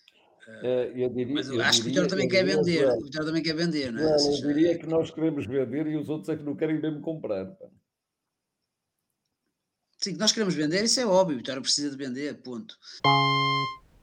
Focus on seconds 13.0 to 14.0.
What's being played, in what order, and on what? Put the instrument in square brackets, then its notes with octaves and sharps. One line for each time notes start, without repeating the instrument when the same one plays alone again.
[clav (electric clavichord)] C#3 [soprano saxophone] C6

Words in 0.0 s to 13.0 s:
Eh, eu diria, Mas eu acho que o Vitória também quer vender, o Vitória também quer vender, não é? Joel, eu diria que nós queremos vender e os outros é que não querem mesmo comprar. Sim, que nós queremos vender, isso é óbvio, o Vitória precisa de vender, ponto.